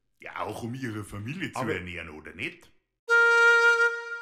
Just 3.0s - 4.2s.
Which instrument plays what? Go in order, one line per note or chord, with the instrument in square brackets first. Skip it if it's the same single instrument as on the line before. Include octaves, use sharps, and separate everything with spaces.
[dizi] A#4